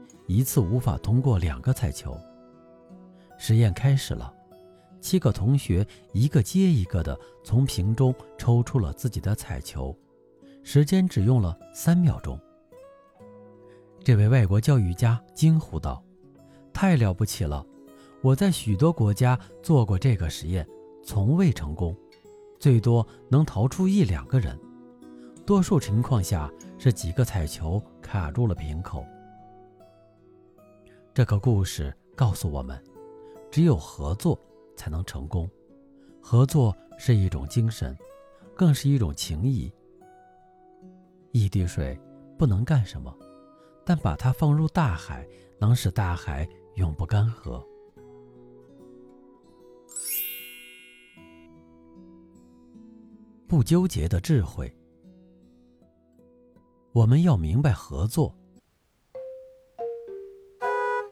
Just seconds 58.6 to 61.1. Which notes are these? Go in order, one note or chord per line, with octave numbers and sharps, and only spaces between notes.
C5
A#4 F5
G4
G#4 B4 C5 F5 F#5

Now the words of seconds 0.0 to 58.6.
一次无法通过两个彩球。实验开始了，七个同学一个接一个的从瓶中抽出了自己的彩球，时间只用了三秒钟。这位外国教育家惊呼道：“太了不起了！我在许多国家做过这个实验，从未成功，最多能逃出一两个人。”多数情况下是几个彩球卡住了瓶口。这个故事告诉我们，只有合作才能成功。合作是一种精神，更是一种情谊。一滴水不能干什么，但把它放入大海，能使大海永不干涸。不纠结的智慧。我们要明白，合作